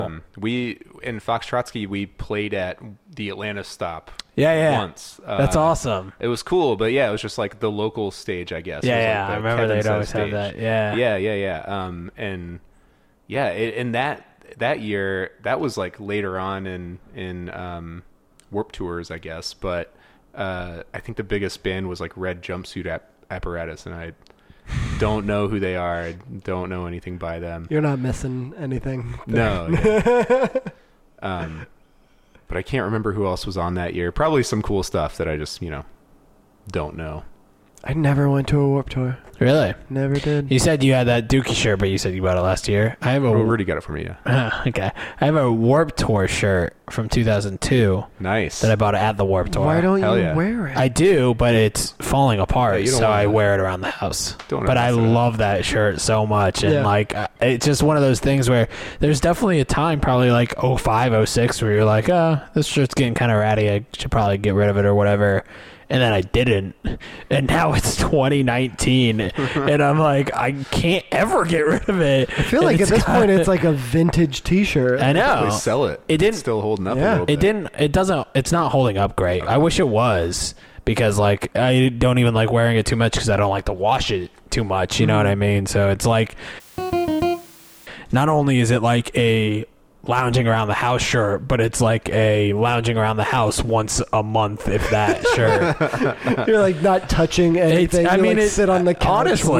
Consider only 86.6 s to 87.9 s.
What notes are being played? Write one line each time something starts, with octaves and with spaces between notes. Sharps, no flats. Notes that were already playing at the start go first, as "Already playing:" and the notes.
F#4
F4
D#4
F4